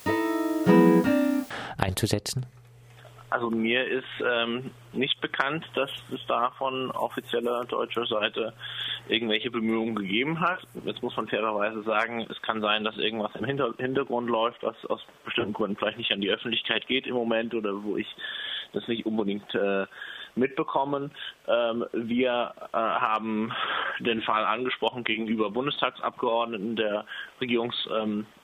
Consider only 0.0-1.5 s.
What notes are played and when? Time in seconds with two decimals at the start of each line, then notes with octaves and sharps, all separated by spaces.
0.06 D#4 E4 A4 E5
0.66 F3 F#3 G#3 B3 E4 G#4
1.04 A#3 C4 D4